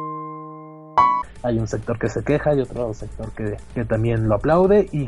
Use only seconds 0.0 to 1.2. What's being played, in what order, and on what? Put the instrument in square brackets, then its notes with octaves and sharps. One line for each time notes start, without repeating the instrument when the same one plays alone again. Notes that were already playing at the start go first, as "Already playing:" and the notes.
Already playing: [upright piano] D#3 C6
B5 C#6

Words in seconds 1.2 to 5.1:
hay un sector que se queja y otro sector que, que también lo aplaude y